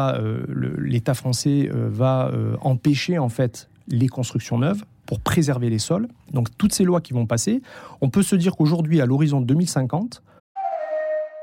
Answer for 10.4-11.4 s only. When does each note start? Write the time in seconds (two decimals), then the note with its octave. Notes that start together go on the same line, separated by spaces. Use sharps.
10.56 G5
10.63 F5
10.71 E5
10.78 D#5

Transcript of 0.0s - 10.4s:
l'État français euh, va euh, empêcher en fait les constructions neuves pour préserver les sols. Donc toutes ces lois qui vont passer, on peut se dire qu'aujourd'hui, à l'horizon 2050,